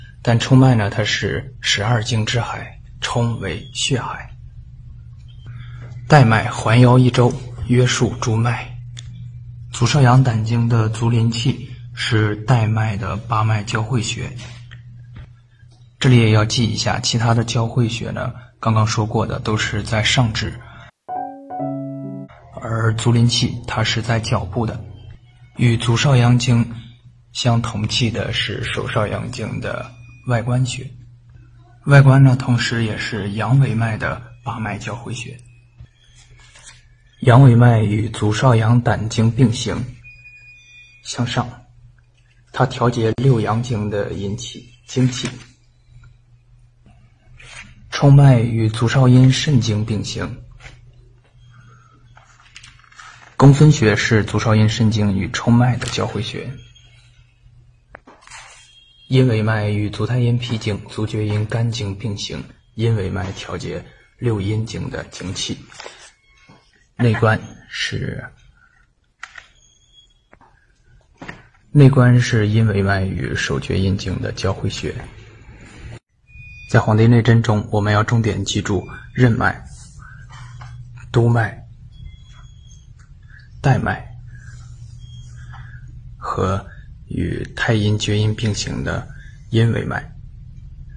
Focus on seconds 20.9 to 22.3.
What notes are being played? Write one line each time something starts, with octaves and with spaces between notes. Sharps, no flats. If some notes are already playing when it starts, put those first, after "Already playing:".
F#5
C#4 G5
F#5
C#3 E5
G3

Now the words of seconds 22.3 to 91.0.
而足临气它是在脚部的。与足少阳经相同气的是手少阳经的外关穴，外关呢，同时也是阳维脉的八脉交汇穴。阳维脉与足少阳胆经并行，向上，它调节六阳经的阴气、精气。冲脉与足少阴肾经并行。公孙穴是足少阴肾经与冲脉的交汇穴。阴维脉与足太阴脾经、足厥阴肝经并行。阴维脉调节六阴经的精气。内关是内关是阴维脉与手厥阴经的交汇穴。在《黄帝内针》中，我们要重点记住任脉、督脉、带脉和与太阴、厥阴并行的阴维脉。